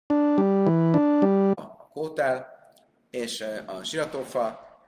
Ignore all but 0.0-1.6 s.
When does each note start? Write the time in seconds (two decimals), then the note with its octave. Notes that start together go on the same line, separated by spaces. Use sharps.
0.10 D4
0.38 G3
0.67 E3
0.94 D4
1.22 G3